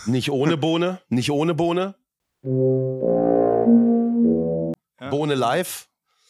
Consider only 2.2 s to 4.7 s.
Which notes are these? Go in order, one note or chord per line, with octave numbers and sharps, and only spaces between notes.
C3
A#1
A#3
E2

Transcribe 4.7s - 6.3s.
Ja. Bohne live.